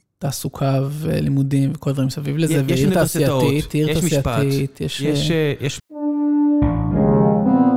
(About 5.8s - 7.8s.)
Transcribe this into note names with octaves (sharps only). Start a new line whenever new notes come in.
D4
A1
D#2 C#3 F3 G#3
A#2 B3 C4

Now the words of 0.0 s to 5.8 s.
תעסוקה ולימודים וכל הדברים מסביב לזה, ועיר תעשייתית, עיר תעשייתית, יש, יש, אה, אה, יש